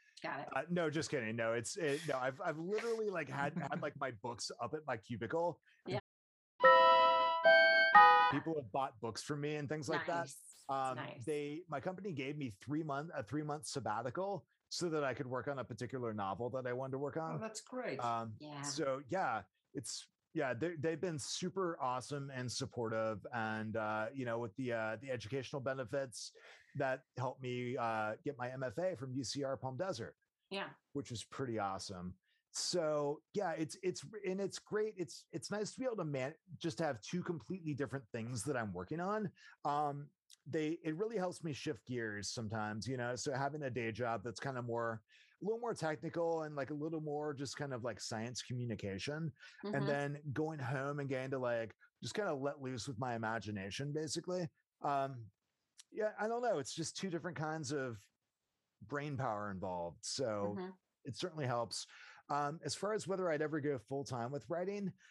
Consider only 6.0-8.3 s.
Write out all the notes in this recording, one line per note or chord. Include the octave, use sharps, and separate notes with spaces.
C5 E5 B5 E6 A#6
E5 G5 G6 C#7
B4 G#5 D#6 A#6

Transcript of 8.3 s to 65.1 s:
people have bought books from me and things like that. Nice. Um, nice. They my company gave me three month a three month sabbatical so that I could work on a particular novel that I wanted to work Oh, on. that's great. Um, Yeah. so yeah it's yeah they, they've been super awesome and supportive and uh you know with the uh the educational benefits that helped me uh get my mfa from ucr palm desert Yeah. which was pretty awesome so yeah it's it's and it's great it's it's nice to be able to man just have two completely different things that i'm working on um they it really helps me shift gears sometimes you know so having a day job that's kind of more a little more technical and like a little more just kind of like science communication Mhm. and then going home and getting to like just kind of let loose with my imagination basically um yeah i don't know it's just two different kinds of brain power involved so Mhm. it certainly helps um as far as whether i'd ever go full time with writing